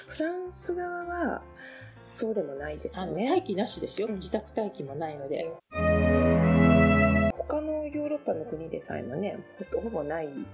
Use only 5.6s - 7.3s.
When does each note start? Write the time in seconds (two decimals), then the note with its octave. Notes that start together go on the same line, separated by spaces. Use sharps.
5.74 E2 C#3 G#3 D#5
6.45 E5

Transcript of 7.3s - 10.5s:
他のヨーロッパの国でさえもね、ほほぼない